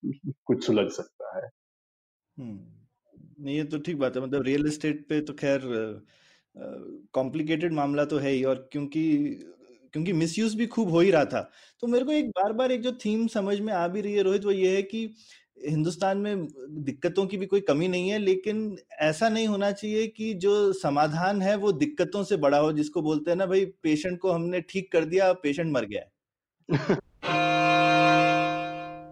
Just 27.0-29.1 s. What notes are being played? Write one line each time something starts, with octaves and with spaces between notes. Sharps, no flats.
D#3 F4 C5